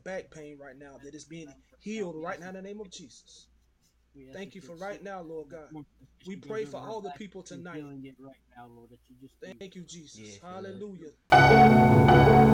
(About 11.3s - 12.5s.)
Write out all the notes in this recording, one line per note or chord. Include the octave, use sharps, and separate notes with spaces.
C#2 F#5
A3
B2
C#2
C#2 F#5
A3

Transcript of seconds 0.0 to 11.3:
back pain right now, that is being healed right now in the name of Jesus. Thank you for right now, Lord God. We pray for all the people tonight. Feeling it right now, Lord, that you just Thank you, Jesus. Hallelujah.